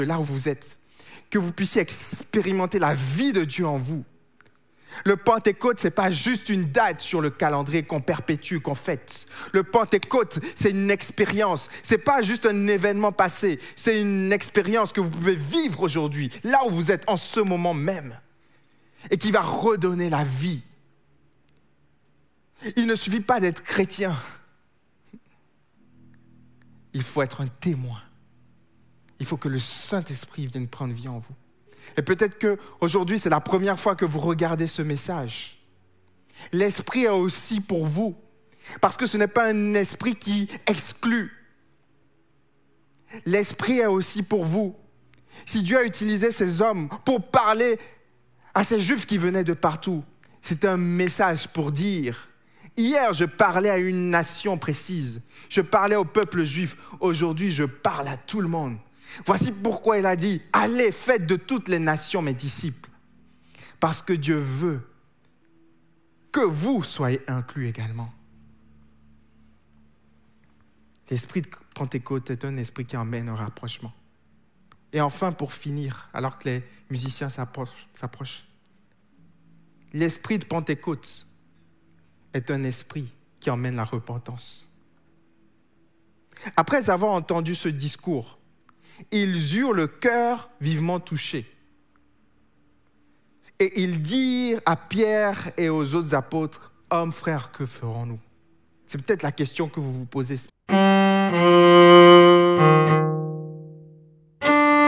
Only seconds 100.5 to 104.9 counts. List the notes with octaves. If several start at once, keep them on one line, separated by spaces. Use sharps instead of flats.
G3
F3
D#3
D4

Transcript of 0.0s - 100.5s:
là où vous êtes, que vous puissiez expérimenter la vie de Dieu en vous, Le Pentecôte, c'est pas juste une date sur le calendrier qu'on perpétue, qu'on fête. Le Pentecôte, c'est une expérience. C'est pas juste un événement passé. C'est une expérience que vous pouvez vivre aujourd'hui, là où vous êtes en ce moment même, et qui va redonner la vie. Il ne suffit pas d'être chrétien. Il faut être un témoin. Il faut que le Saint-Esprit vienne prendre vie en vous. Et peut-être que aujourd'hui c'est la première fois que vous regardez ce message. L'esprit est aussi pour vous, parce que ce n'est pas un esprit qui exclut. L'esprit est aussi pour vous. Si Dieu a utilisé ces hommes pour parler à ces juifs qui venaient de partout, c'est un message pour dire Hier, je parlais à une nation précise. Je parlais au peuple juif. Aujourd'hui, je parle à tout le monde. Voici pourquoi il a dit, allez, faites de toutes les nations mes disciples. Parce que Dieu veut que vous soyez inclus également. L'esprit de Pentecôte est un esprit qui emmène au rapprochement. Et enfin, pour finir, alors que les musiciens s'approchent, l'esprit de Pentecôte est un esprit qui emmène la repentance. Après avoir entendu ce discours, ils eurent le cœur vivement touché. Et ils dirent à Pierre et aux autres apôtres, Hommes, frères, que ferons-nous? C'est peut-être la question que vous vous posez ce